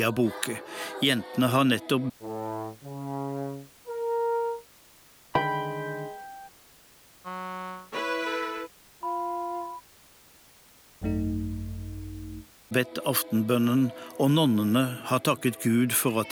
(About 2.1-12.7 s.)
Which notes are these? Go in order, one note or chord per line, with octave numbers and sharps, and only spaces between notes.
A2
C#3
A#4
D3 D#3 G#3 G5 B5
F#3
E4 B4 C#5
A4
F4 B5
G#1 F#2 A3 D#4